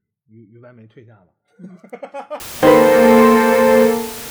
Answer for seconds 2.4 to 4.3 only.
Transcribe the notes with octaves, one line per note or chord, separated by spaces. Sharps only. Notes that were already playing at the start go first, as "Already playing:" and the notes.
D#3 A#3 A4 B4 C5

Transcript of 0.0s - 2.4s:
于于白眉退下了，